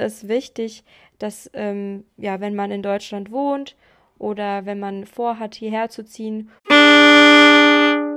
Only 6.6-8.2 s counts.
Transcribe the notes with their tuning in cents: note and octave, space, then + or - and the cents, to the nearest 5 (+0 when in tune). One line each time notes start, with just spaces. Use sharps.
D4 +0 G#4 -25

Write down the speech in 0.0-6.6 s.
es wichtig, dass, ähm, ja, wenn man in Deutschland wohnt oder wenn man vorhat, hierher zu ziehen